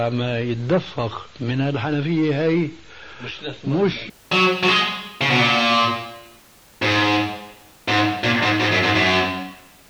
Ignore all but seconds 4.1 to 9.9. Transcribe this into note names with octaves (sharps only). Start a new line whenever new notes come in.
F#3
F#3
G#3
C#3
B2
A#2
G#2
G#2
A#2
G#2
G#2
F#2
G#2
F#2